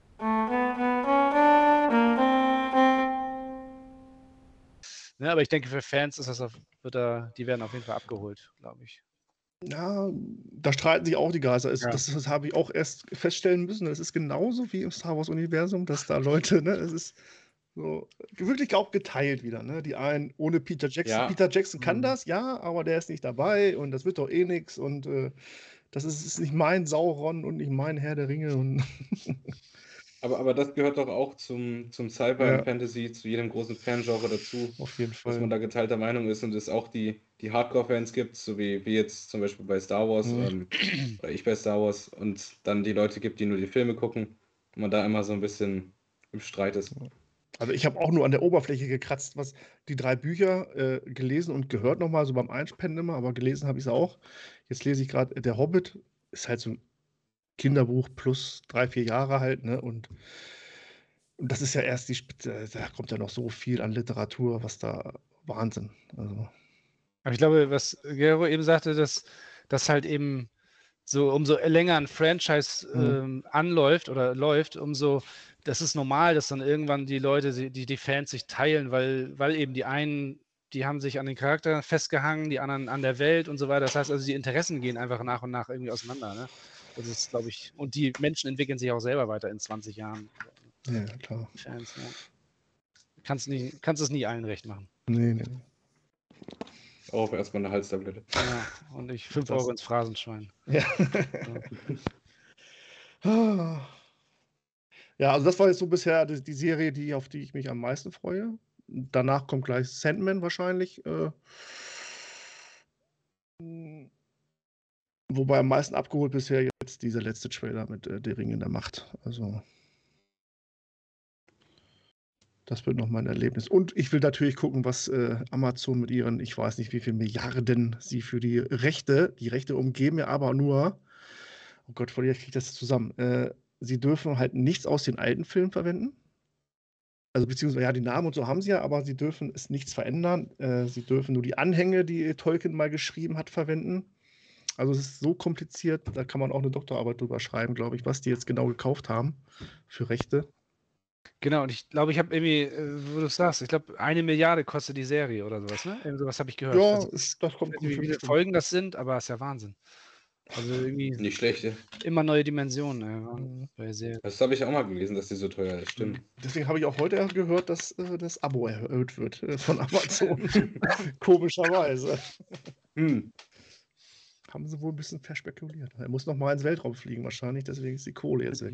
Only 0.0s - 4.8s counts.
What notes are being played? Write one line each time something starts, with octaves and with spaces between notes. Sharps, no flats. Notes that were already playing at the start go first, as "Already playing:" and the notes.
A3
B3
B3
C#4
D4
A#3
C4
C4